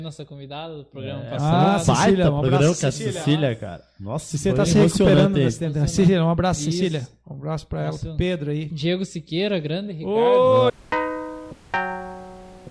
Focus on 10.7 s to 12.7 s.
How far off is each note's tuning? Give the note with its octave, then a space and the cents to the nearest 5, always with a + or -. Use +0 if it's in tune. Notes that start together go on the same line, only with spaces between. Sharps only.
D#4 +0 B4 +30 A#5 +0
F#3 +0 G5 +5 A#5 -20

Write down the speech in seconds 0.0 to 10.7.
nossa convidada do programa É. passado. Ah, Baita Cecília, um programa abraço, com a Cecília. Cecília, cara. Nossa, Você foi tá se recuperando desse tempo. Cecília, um abraço, Isso. Cecília. Um abraço pra ela, Emocionante. Pedro aí. Diego Siqueira, grande Ricardo. Ô,